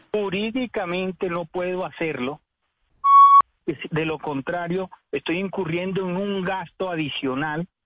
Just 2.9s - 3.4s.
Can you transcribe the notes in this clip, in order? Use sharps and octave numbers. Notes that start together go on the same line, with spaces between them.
C#6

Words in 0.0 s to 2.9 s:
jurídicamente no puedo hacerlo.